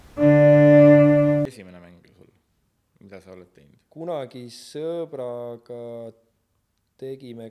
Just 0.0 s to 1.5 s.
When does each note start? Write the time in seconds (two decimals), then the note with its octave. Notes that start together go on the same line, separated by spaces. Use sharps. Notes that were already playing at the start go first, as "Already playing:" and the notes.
0.19 D3 D4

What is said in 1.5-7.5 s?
esimene mäng ju sul mida sa oled teinud? Kunagi sõbraga tegime